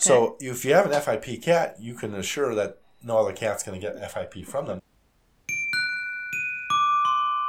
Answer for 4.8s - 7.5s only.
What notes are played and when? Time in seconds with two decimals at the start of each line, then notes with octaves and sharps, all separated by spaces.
5.49 D7
5.73 F#6
6.33 D#7
6.70 D6
7.05 C6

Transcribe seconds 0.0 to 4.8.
So if you have an FIP cat, you can assure that no other cat's going to get FIP from them.